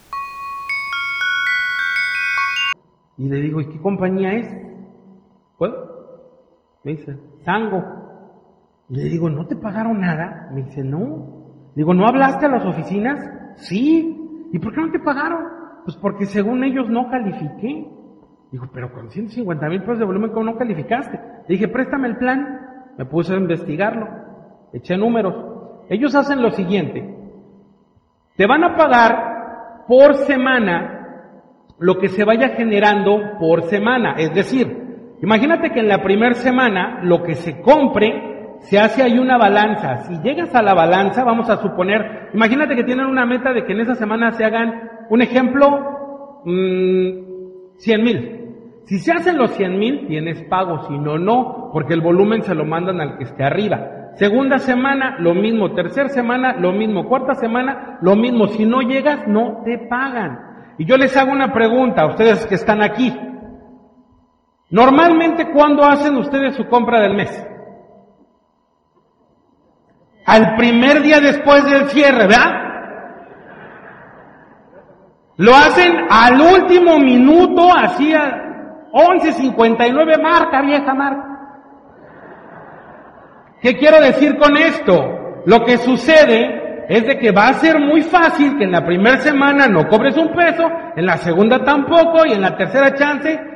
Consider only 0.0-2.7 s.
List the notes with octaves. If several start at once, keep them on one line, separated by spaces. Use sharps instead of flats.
C#6
C#7
F6
F#6
B6
G6
C#7
D#7
C#6
F7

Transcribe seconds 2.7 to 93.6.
Y le digo, ¿y qué compañía es? ¿Puedo? Me dice, Sango. Le digo, ¿no te pagaron nada? Me dice, no. Digo, ¿no hablaste a las oficinas? Sí. ¿Y por qué no te pagaron? Pues porque según ellos no califiqué. Digo, pero con 150 mil pesos de volumen, ¿cómo no calificaste? Le dije, préstame el plan. Me puse a investigarlo. Eché números. Ellos hacen lo siguiente. Te van a pagar por semana lo que se vaya generando por semana. Es decir, imagínate que en la primera semana lo que se compre se hace ahí una balanza. Si llegas a la balanza, vamos a suponer, imagínate que tienen una meta de que en esa semana se hagan, un ejemplo, mmm, 100 mil. Si se hacen los 100 mil, tienes pago, si no, no, porque el volumen se lo mandan al que esté arriba. Segunda semana, lo mismo. Tercera semana, lo mismo. Cuarta semana, lo mismo. Si no llegas, no te pagan. Y yo les hago una pregunta a ustedes que están aquí. Normalmente, ¿cuándo hacen ustedes su compra del mes? Al primer día después del cierre, ¿verdad? Lo hacen al último minuto, así a 11.59, marca, vieja marca. ¿Qué quiero decir con esto? Lo que sucede es de que va a ser muy fácil que en la primera semana no cobres un peso, en la segunda tampoco, y en la tercera chance,